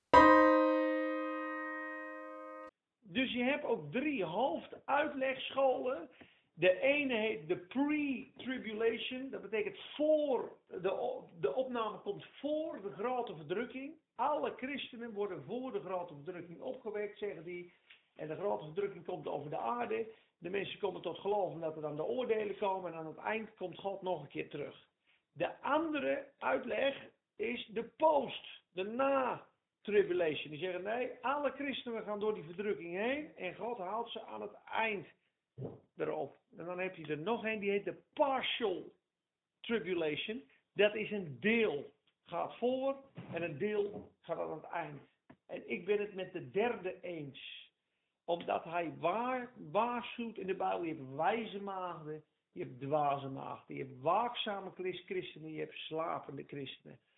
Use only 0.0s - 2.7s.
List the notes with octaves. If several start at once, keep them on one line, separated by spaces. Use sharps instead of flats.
D#4 C5 B5